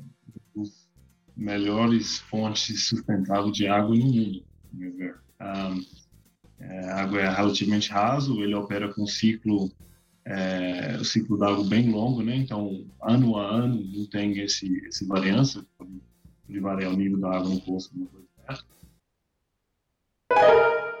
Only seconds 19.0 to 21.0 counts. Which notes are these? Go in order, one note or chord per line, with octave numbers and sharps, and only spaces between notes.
B4
G#5
D#5
A#4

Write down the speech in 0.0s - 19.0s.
os melhores fontes sustentáveis de água no mundo. Um, é, a água é relativamente raso, ele opera com um ciclo é, o ciclo da água bem longo, né? Então, ano a ano não tem esse, esse variância, de variar o nível da água no poço, alguma coisa dessa.